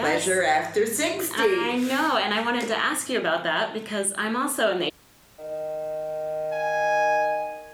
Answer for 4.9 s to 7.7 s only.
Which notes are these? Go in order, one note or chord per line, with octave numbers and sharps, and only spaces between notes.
D#3
G#5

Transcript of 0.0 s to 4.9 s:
pleasure after 60. I know, and I wanted to ask you about that because I'm also in the